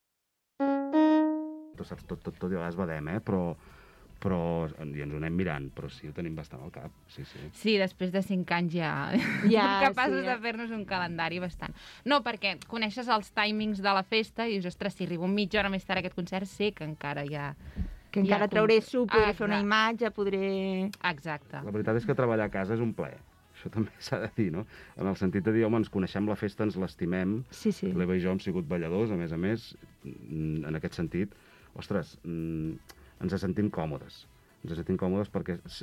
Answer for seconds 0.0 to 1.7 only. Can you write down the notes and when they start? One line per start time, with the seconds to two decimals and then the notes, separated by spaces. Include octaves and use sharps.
0.60 C#4
0.94 D#4